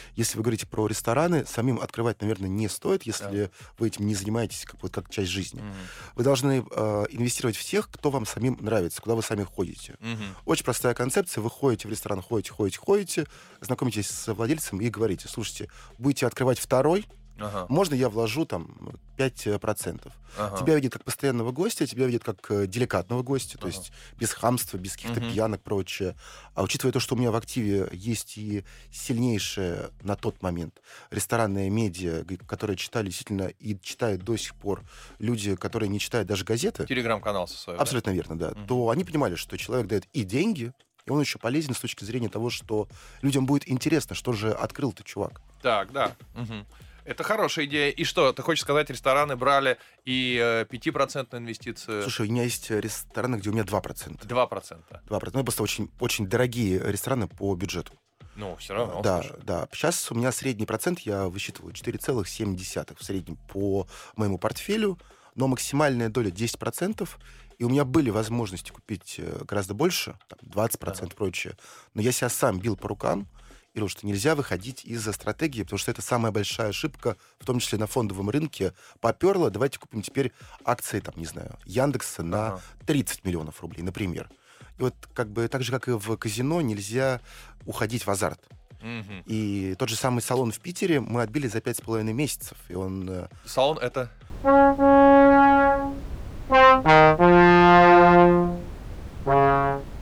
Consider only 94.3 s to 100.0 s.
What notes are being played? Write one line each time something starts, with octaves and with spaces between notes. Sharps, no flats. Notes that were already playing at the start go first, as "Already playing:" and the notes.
C#4
C#4
C4
D#3
F3
C#3